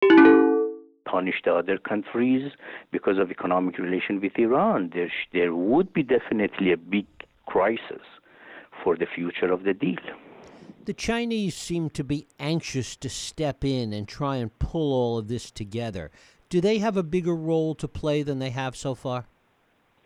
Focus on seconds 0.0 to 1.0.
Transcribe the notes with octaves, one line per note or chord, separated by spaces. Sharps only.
G4
E4
C#4
A4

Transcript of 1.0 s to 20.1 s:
punish the other countries because of economic relation with Iran, there, there would be definitely a big crisis for the future of the deal. The Chinese seem to be anxious to step in and try and pull all of this together. Do they have a bigger role to play than they have so far?